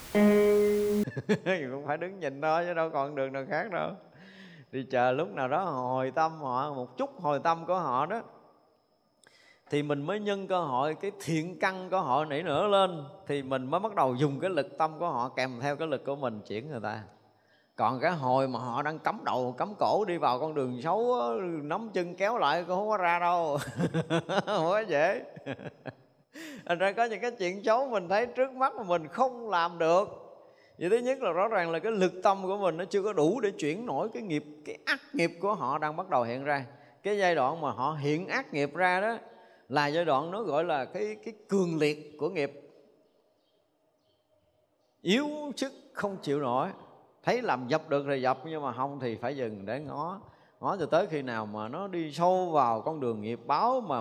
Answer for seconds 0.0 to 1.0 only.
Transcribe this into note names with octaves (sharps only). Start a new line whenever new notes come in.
G#3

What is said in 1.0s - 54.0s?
Cũng phải đứng nhìn thôi, chứ đâu còn đường nào khác đâu. Đi chờ lúc nào đó hồi tâm họ, một chút hồi tâm của họ đó thì mình mới nhân cơ hội, cái thiện căn của họ nảy nở lên, thì mình mới bắt đầu dùng cái lực tâm của họ kèm theo cái lực của mình chuyển người ta. Còn cái hồi mà họ đang cắm đầu, cắm cổ đi vào con đường xấu nắm chân kéo lại cũng không có ra đâu. Không có dễ. Thành ra có những cái chuyện xấu mình thấy trước mắt mà mình không làm được. Vậy thứ nhất là rõ ràng là cái lực tâm của mình nó chưa có đủ để chuyển nổi cái nghiệp, cái ác nghiệp của họ đang bắt đầu hiện ra. Cái giai đoạn mà họ hiện ác nghiệp ra đó là giai đoạn nó gọi là cái cái cường liệt của nghiệp. Yếu sức không chịu nổi. Thấy làm dập được rồi dập, nhưng mà không thì phải dừng để ngó. Ngó cho tới khi nào mà nó đi sâu vào con đường nghiệp báo mà